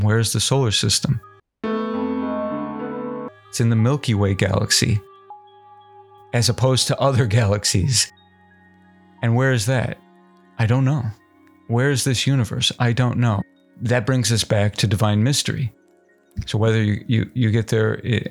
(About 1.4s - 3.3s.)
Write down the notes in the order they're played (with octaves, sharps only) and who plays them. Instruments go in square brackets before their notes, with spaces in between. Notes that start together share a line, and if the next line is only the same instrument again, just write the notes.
[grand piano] A3 [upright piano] B3
[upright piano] F2
G#3
D3
B3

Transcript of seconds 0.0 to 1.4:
Where's the solar system?